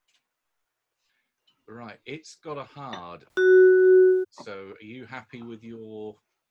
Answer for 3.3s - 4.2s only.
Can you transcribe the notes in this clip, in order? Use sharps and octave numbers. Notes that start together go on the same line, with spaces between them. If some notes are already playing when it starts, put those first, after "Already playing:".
F#4